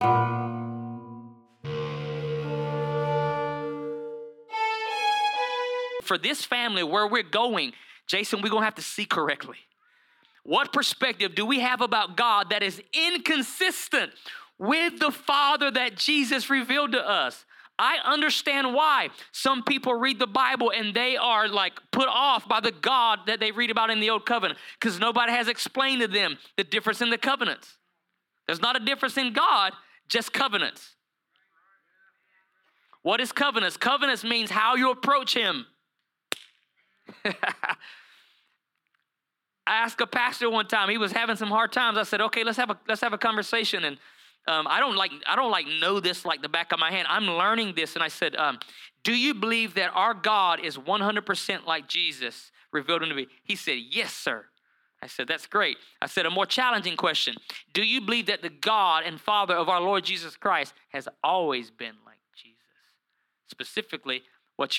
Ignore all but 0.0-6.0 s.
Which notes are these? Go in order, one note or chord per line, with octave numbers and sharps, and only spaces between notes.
A#2 B3
D2 A#4
D4
A4
G#5
B4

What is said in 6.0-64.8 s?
for this family, where we're going, Jason, we're going to have to see correctly. What perspective do we have about God that is inconsistent with the Father that Jesus revealed to us. I understand why some people read the Bible and they are like put off by the God that they read about in the Old Covenant because nobody has explained to them the difference in the covenants. There's not a difference in God, just covenants. What is covenants? Covenants means how you approach Him. I asked a pastor one time, he was having some hard times. I said, okay, let's have a let's have a conversation. And um, I don't like I don't like know this like the back of my hand. I'm learning this, and I said, um, "Do you believe that our God is 100% like Jesus revealed unto me?" He said, "Yes, sir." I said, "That's great." I said, "A more challenging question: Do you believe that the God and Father of our Lord Jesus Christ has always been like Jesus? Specifically, what